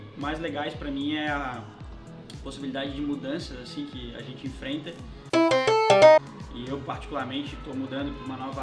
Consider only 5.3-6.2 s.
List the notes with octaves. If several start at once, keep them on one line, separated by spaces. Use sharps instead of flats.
E4
C4
A4
G3
D#4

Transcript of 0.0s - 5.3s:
mais legais para mim é a possibilidade de mudanças assim que a gente enfrenta.